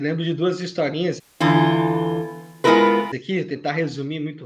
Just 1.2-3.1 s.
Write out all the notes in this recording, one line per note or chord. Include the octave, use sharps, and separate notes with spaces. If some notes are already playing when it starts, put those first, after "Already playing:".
E2 D3 E3 F4
G#3 B3 E4 F4 A#4 B4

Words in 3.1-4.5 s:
aqui, tentar resumir muito